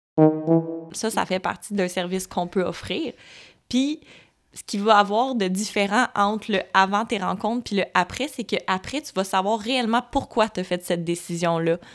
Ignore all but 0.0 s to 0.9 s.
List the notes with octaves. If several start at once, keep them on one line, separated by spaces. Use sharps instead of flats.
D#3
E3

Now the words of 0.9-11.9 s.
Ça, ça fait partie d'un service qu'on peut offrir. Puis, ce qu'il va avoir de différent entre le avant tes rencontres puis le après, c'est que après tu vas savoir réellement pourquoi tu as fait cette décision-là.